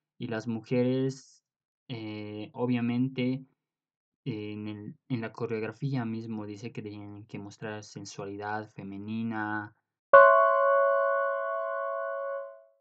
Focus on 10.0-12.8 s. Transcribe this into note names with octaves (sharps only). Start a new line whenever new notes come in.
C#5 E5 C6 C#6 F#6